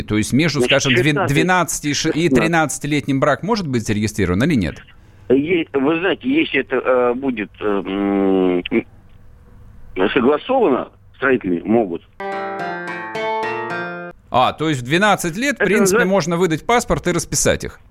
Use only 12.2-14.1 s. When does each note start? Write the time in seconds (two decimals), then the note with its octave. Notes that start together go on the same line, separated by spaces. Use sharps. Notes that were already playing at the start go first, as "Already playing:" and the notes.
Already playing: G3
12.32 A2
12.59 F3
12.87 A2
13.15 A3
13.43 A#2
13.70 F3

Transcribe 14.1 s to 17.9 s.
А, то есть в 12 лет, это в принципе, называется... можно выдать паспорт и расписать их?